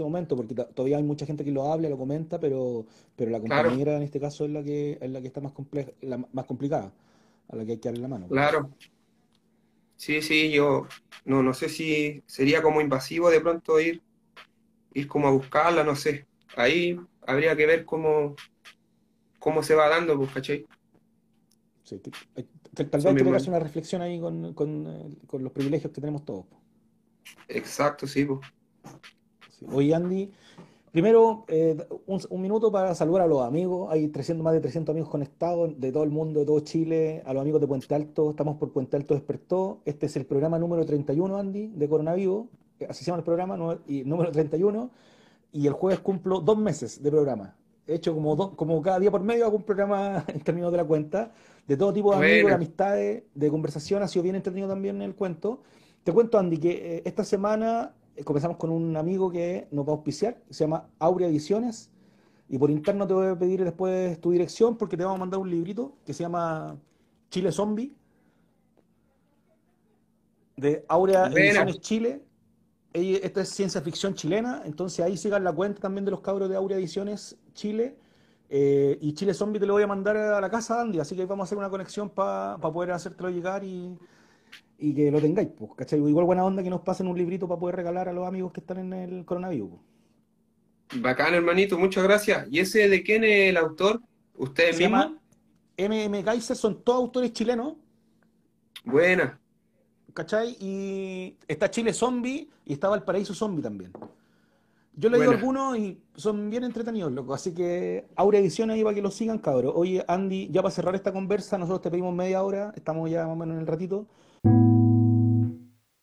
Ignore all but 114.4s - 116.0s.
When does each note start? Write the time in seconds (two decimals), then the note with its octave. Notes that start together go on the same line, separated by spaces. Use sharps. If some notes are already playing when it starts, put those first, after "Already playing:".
114.45 A2 B3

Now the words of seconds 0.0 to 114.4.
momento, porque todavía hay mucha gente que lo habla, lo comenta, pero, pero la compañera en este caso es la que es la que está más compleja, la más complicada, a la que hay que darle la mano. Claro. Sí, sí, yo no, no sé si sería como invasivo de pronto ir, ir como a buscarla, no sé. Ahí habría que ver cómo, cómo se va dando, pues, ¿cachai? Sí, tal vez hay que hacer una reflexión ahí con, con, eh, con los privilegios que tenemos todos. Exacto, sí. Pues. Oye, Andy, primero eh, un, minuto para saludar a los amigos. Hay 300, más de 300 amigos conectados de todo el mundo, de todo Chile, a los amigos de Puente Alto. Estamos por Puente Alto Despertó. Este es el programa número 31, Andy, de Coronavirus. Así se llama el programa, y, número 31. Y el jueves cumplo dos meses de programa. He hecho como, como cada día por medio hago un programa en términos de la cuenta, de todo tipo de amigos, de amistades, de conversación. Ha sido bien entretenido también el cuento. Te cuento, Andy, que eh, esta semana eh, comenzamos con un amigo que nos va a auspiciar, se llama Aurea Ediciones, y por interno te voy a pedir después tu dirección porque te vamos a mandar un librito que se llama Chile Zombie, de Aurea Ediciones Chile. Esta es ciencia ficción chilena, entonces ahí sigan la cuenta también de los cabros de Aurea Ediciones Chile. Eh, y Chile Zombie te lo voy a mandar a la casa, Andy, así que vamos a hacer una conexión para poder hacértelo llegar y, y que lo tengáis, pues, ¿cachai? Igual buena onda que nos pasen un librito para poder regalar a los amigos que están en el coronavirus. Pues. Bacán, hermanito, muchas gracias. ¿Y ese de quién es el autor? ¿Usted Se llama MM Kaiser, son todos autores chilenos. Buena. ¿Cachai? Y está Chile Zombie y estaba el Paraíso Zombie también. Yo le digo algunos y son bien entretenidos, loco. Así que Aurea Edición ahí para que lo sigan, cabros. Oye, Andy, ya para cerrar esta conversa, nosotros te pedimos media hora, estamos ya más o menos en el ratito.